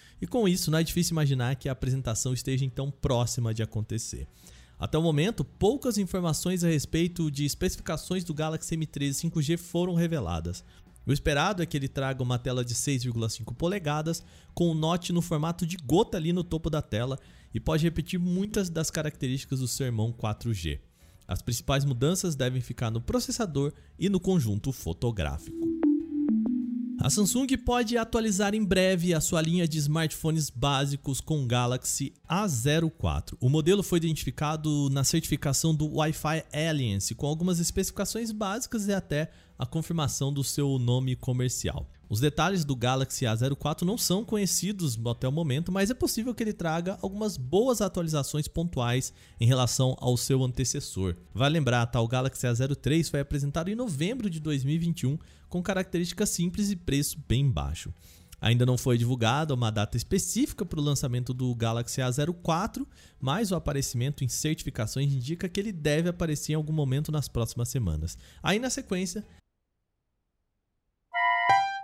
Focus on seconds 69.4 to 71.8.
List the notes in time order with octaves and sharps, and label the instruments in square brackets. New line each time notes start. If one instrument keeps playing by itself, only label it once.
[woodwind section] F5 A#5 B5
[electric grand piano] G5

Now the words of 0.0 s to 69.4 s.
E com isso, não é difícil imaginar que a apresentação esteja então próxima de acontecer. Até o momento, poucas informações a respeito de especificações do Galaxy M13 5G foram reveladas. O esperado é que ele traga uma tela de 6,5 polegadas com o Note no formato de gota ali no topo da tela e pode repetir muitas das características do seu irmão 4G. As principais mudanças devem ficar no processador e no conjunto fotográfico. A Samsung pode atualizar em breve a sua linha de smartphones básicos com Galaxy A04. O modelo foi identificado na certificação do Wi-Fi Alliance com algumas especificações básicas e até a confirmação do seu nome comercial. Os detalhes do Galaxy A04 não são conhecidos até o momento, mas é possível que ele traga algumas boas atualizações pontuais em relação ao seu antecessor. Vale lembrar, tá, o Galaxy A03 foi apresentado em novembro de 2021 com características simples e preço bem baixo. Ainda não foi divulgada uma data específica para o lançamento do Galaxy A04, mas o aparecimento em certificações indica que ele deve aparecer em algum momento nas próximas semanas. Aí, na sequência,